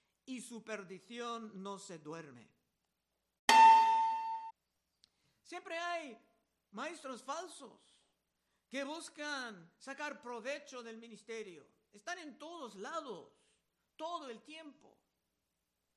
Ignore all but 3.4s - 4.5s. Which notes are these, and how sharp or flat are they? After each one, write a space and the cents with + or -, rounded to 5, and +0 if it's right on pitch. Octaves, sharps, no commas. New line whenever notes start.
A5 +35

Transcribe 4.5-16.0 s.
Siempre hay maestros falsos que buscan sacar provecho del ministerio. Están en todos lados, todo el tiempo.